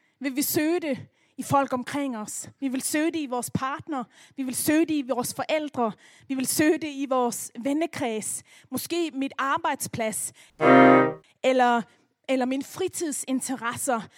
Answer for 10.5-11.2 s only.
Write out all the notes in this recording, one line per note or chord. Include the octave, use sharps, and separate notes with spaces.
C3 D#3 G3 C4 D#4 F4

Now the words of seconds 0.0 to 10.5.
vil vi søge det i folk omkring os. Vi vil søge det i vores partner. Vi vil søge det i vores forældre. Vi vil søge det i vores vennekreds. Måske mit arbejdsplads.